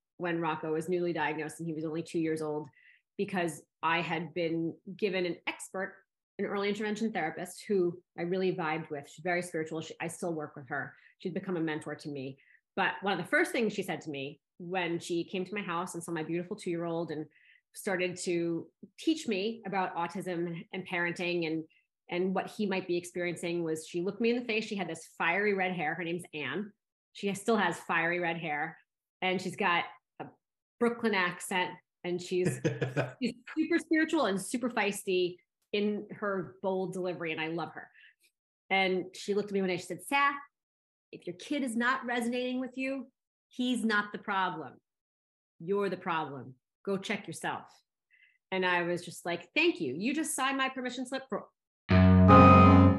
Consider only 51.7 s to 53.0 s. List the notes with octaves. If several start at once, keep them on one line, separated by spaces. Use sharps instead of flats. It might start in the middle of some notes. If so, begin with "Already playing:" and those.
F#2
C#3 G#3 B3 C4 D#6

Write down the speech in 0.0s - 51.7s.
when rocco was newly diagnosed and he was only two years old because i had been given an expert an early intervention therapist who i really vibed with. She's very spiritual. She, i still work with her. She's become a mentor to me. But one of the first things she said to me when she came to my house and saw my beautiful two year old and started to teach me about autism and parenting and and what he might be experiencing was she looked me in the face she had this fiery red hair her name's anne she still has fiery red hair and she's got a brooklyn accent and she's she's super spiritual and super feisty in her bold delivery and i love her and she looked at me one day she said seth if your kid is not resonating with you He's not the problem. You're the problem. Go check yourself. And I was just like, thank you. You just signed my permission slip for